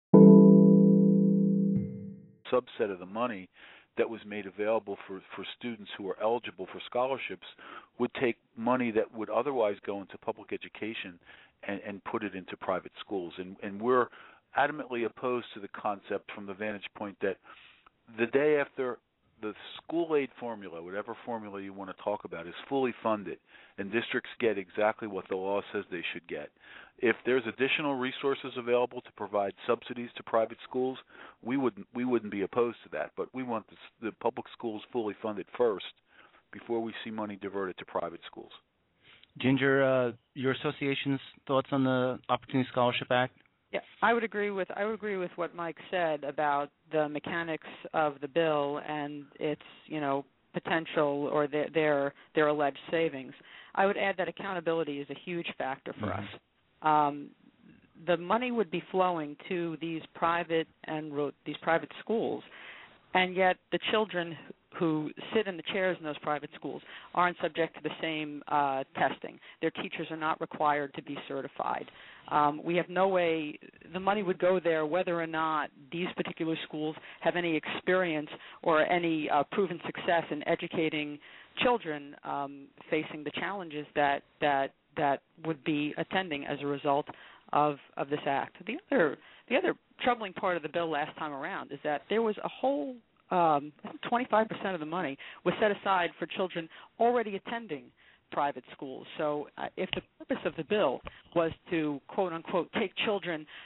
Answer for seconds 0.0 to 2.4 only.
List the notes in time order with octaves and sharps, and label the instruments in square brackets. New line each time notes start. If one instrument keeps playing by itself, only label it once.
[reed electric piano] E3 G3 C#4 E4 A4 B4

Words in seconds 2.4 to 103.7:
subset of the money that was made available for for students who are eligible for scholarships would take money that would otherwise go into public education and and put it into private schools and and we're adamantly opposed to the concept from the vantage point that the day after the school aid formula, whatever formula you want to talk about, is fully funded, and districts get exactly what the law says they should get. If there's additional resources available to provide subsidies to private schools, we wouldn't we wouldn't be opposed to that. But we want the, the public schools fully funded first before we see money diverted to private schools. Ginger, uh, your association's thoughts on the Opportunity Scholarship Act? Yeah, I would agree with I would agree with what Mike said about the mechanics of the bill and its you know potential or their their, their alleged savings. I would add that accountability is a huge factor for mm-hmm. us. Um, the money would be flowing to these private and these private schools, and yet the children who sit in the chairs in those private schools aren't subject to the same uh, testing. Their teachers are not required to be certified. Um, we have no way, the money would go there whether or not these particular schools have any experience or any uh, proven success in educating children um, facing the challenges that, that, that would be attending as a result of, of this act. The other, the other troubling part of the bill last time around is that there was a whole um, 25% of the money was set aside for children already attending private schools. So, uh, if the purpose of the bill was to quote unquote take children